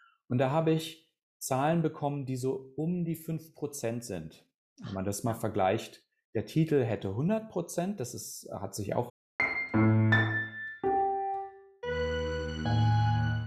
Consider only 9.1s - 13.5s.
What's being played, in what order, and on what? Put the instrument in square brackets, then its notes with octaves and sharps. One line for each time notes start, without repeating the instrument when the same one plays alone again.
[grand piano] C7
A2
A6
G4
[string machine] D#2 F#6 [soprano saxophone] B4
[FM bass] A2 [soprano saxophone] G#5